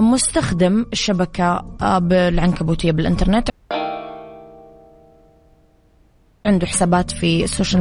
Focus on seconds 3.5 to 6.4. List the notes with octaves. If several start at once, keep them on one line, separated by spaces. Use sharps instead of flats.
D#3 A3 E4 G4 F5